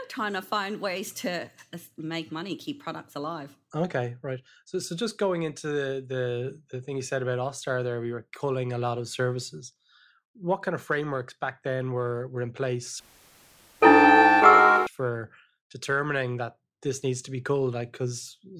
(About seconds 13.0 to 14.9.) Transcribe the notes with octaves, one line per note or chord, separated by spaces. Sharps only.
G#2 D4 E4 A4 G5 A5
G#3 F#4 G#4 A#4 F#5 E6